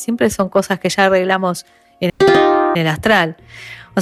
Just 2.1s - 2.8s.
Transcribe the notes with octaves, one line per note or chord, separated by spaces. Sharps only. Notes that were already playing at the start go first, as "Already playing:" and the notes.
G4
F4
D#4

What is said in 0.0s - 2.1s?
siempre son cosas que ya arreglamos en